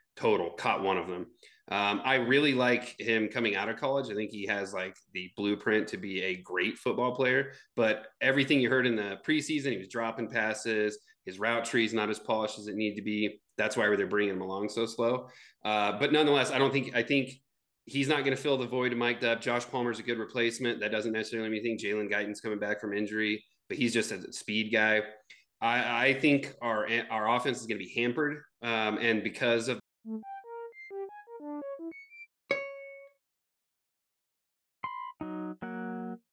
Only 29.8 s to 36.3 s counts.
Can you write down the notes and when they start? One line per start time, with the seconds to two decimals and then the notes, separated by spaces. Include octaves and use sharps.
30.04 A3
30.23 G5
30.44 A#4
30.72 C7
30.91 G4
31.09 G#5
31.27 A#4
31.40 D4
31.62 C#5
31.79 E4
31.92 C#7
32.10 D7
32.51 C#5
34.84 B5 C6
35.21 F#3 D#4
35.62 F#3 A#3 F#5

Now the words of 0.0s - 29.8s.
total, caught one of them. Um, I really like him coming out of college. I think he has like the blueprint to be a great football player. But everything you heard in the preseason, he was dropping passes. His route tree is not as polished as it need to be. That's why they're bringing him along so slow. Uh, but nonetheless, I don't think I think he's not going to fill the void of Mike Dubb. Josh Palmer's a good replacement. That doesn't necessarily mean anything. Jalen Guyton's coming back from injury, but he's just a speed guy. I, I think our our offense is going to be hampered, um, and because of